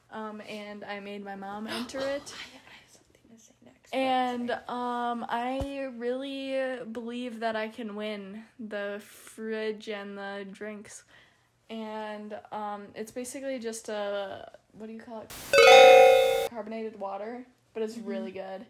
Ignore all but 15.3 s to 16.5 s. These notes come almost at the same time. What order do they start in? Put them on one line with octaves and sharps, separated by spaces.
C#5 A#4 C5 F#5 G5